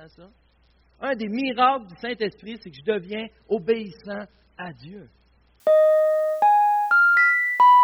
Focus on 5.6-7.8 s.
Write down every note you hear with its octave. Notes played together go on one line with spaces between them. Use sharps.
D#5
G#5
F6
B6
B5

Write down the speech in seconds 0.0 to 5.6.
à ça? Un des miracles du Saint-Esprit, c'est que je deviens obéissant à Dieu.